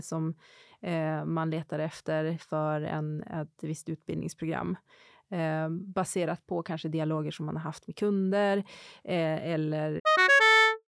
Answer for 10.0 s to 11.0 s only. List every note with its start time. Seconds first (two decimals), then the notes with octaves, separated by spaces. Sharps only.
10.06 D#5
10.17 F#4
10.29 C#5
10.40 A4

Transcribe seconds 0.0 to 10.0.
som eh, man letar efter för en, ett visst utbildningsprogram eh, baserat på kanske dialoger som man har haft med kunder. Eh, eller